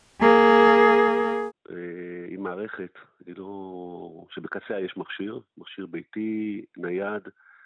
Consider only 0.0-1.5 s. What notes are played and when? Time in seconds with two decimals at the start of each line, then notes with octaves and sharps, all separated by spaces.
0.22 A#3 G#4